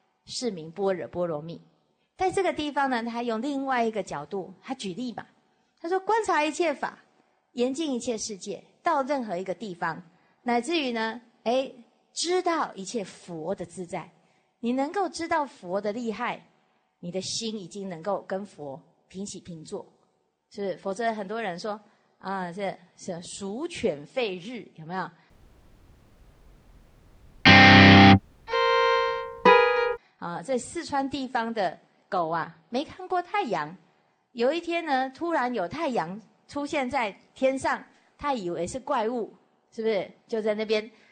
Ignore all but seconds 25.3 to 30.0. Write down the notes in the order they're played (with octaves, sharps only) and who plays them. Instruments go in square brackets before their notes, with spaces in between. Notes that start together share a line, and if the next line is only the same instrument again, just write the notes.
[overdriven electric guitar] G2 C4
[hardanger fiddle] A#4 C5
[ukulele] G#4 B4 [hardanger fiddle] A#4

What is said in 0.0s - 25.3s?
是名般若波罗蜜。在这个地方呢，他用另外一个角度，他举例嘛。他说：“观察一切法，严禁一切世界，到任何一个地方，乃至于呢，哎，知道一切佛的自在。你能够知道佛的厉害，你的心已经能够跟佛平起平坐，是是？否则很多人说啊，这是鼠犬吠日，有没有？